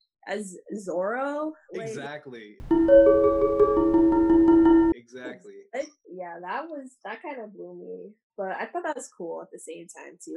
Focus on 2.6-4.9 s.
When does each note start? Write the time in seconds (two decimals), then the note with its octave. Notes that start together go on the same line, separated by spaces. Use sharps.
2.71 E4
2.88 C#5
3.06 G#4
3.24 G#4
3.41 G#4
3.60 G#4
3.77 E4
3.94 E4
4.12 E4
4.30 E4
4.48 E4
4.65 E4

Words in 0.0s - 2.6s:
as Zorro. Like, Exactly.